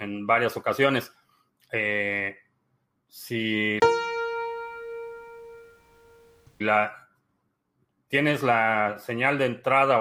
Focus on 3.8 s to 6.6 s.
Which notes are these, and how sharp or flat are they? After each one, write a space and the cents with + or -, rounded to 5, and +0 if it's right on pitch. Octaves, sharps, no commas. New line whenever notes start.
A#4 -10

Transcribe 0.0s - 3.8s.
en varias ocasiones. Eh, si